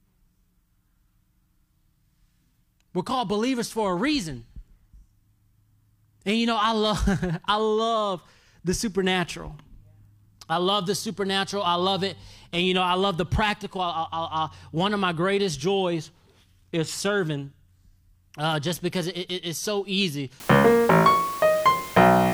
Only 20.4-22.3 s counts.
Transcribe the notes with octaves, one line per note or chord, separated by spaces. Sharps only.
C#2
A#3
A1
C#6
D#5
C6
B1